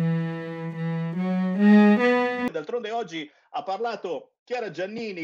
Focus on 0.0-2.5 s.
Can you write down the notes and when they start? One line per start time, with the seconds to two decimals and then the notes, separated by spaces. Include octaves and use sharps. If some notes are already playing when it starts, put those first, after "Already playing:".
Already playing: E3
0.74 E3
1.16 F#3
1.58 G#3
1.99 B3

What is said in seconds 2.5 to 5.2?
d'altronde oggi ha parlato Chiara Giannini